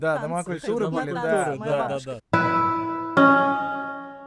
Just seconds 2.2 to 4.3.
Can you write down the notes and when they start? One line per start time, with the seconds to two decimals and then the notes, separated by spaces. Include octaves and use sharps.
2.33 E4 B4
3.17 C#4 D#5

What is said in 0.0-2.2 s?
Да, танцы, дома культуры были, танцы, да, Моя да, бабушка да.